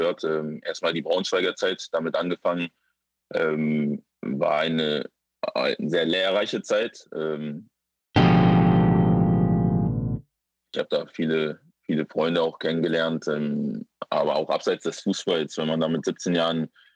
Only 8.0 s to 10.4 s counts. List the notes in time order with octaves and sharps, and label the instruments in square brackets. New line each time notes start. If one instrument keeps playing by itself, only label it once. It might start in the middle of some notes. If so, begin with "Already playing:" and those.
[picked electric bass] A1 B2 D3 [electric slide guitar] F3 G#3 G4